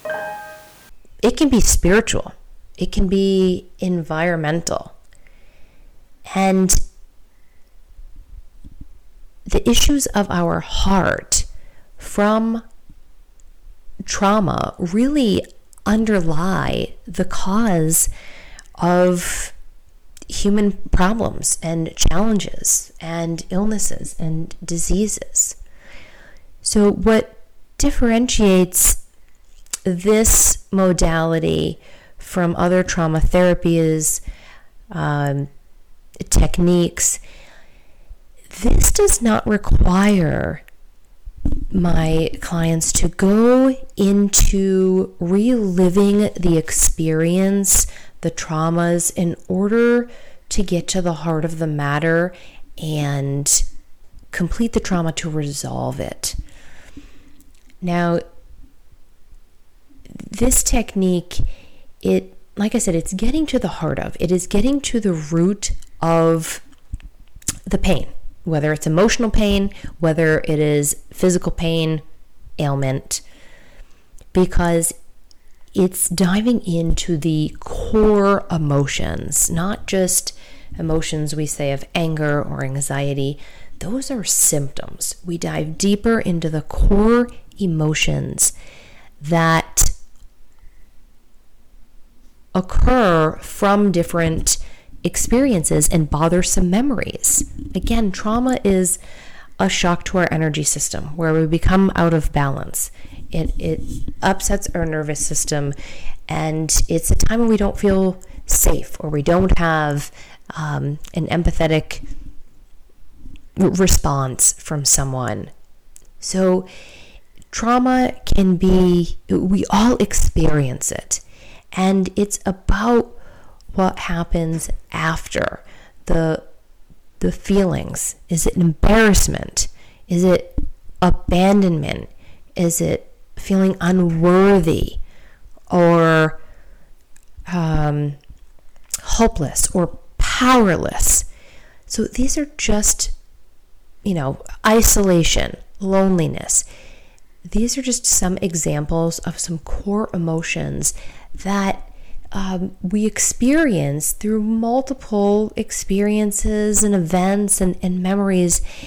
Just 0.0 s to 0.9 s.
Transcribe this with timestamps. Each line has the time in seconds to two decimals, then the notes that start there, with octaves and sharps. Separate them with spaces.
0.05 D#5
0.10 G6
0.14 G#5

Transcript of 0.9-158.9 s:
it can be spiritual, it can be environmental. And the issues of our heart from trauma really underlie the cause of human problems and challenges and illnesses and diseases. So, what differentiates this modality from other trauma therapies, um, techniques, this does not require my clients to go into reliving the experience, the traumas, in order to get to the heart of the matter and complete the trauma to resolve it. Now, this technique, it, like I said, it's getting to the heart of, it is getting to the root of the pain whether it's emotional pain, whether it is physical pain, ailment, because it's diving into the core emotions, not just emotions we say of anger or anxiety. Those are symptoms. We dive deeper into the core emotions that occur from different experiences and bothersome memories. Again, trauma is a shock to our energy system where we become out of balance. It, it upsets our nervous system, and it's a time when we don't feel safe or we don't have um, an empathetic response from someone. So, trauma can be, we all experience it, and it's about what happens after. The the feelings is it embarrassment? Is it abandonment? Is it feeling unworthy? Or um, hopeless or powerless? So these are just you know isolation loneliness. These are just some examples of some core emotions that um, we experience through multiple experiences and events and, and memories